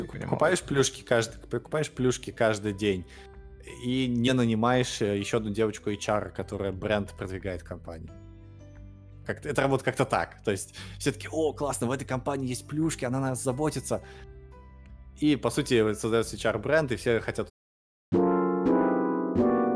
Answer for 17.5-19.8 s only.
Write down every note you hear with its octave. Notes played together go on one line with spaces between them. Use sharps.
F#3 C#4 F4 A4 A#4
C4 D#4 E4 G4 G#4 B4
A#3 B3 F#4 G4 D5